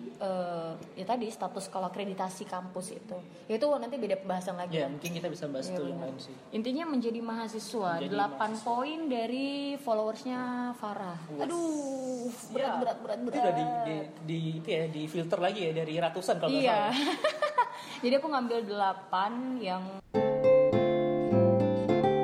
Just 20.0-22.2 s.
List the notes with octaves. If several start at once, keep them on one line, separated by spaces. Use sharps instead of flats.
D3 A3 C4 A4
C5
D3 A3 C4 F4
A2 G3 C4
D4
D3 A3 C4 F4
G4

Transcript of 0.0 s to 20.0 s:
eh, ya tadi status kalau akreditasi kampus itu. Ya itu nanti beda pembahasan lagi. Ya mungkin kita bisa bahas Iya, itu lain sih. Intinya menjadi mahasiswa, Menjadi 8 mahasiswa. poin dari followersnya Farah. Aduh, berat Ya, berat berat berat. Itu udah di, di, di itu ya di filter lagi ya dari ratusan kalau Iya. salah. Jadi aku ngambil 8 yang